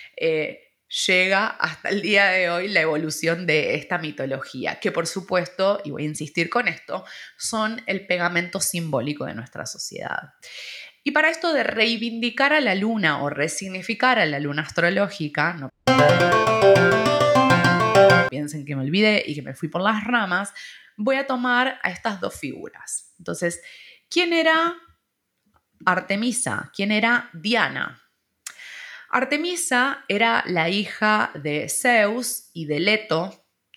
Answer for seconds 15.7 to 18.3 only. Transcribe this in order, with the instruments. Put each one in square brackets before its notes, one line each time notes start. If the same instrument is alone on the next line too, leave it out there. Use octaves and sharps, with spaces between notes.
[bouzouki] C4
D3
F3
F3
A3
A3
G3
F3
A3
D4
D4
C4
F3
F3
A3
G3
F3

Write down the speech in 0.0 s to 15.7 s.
eh, llega hasta el día de hoy la evolución de esta mitología, que por supuesto, y voy a insistir con esto, son el pegamento simbólico de nuestra sociedad. Y para esto de reivindicar a la luna o resignificar a la luna astrológica, no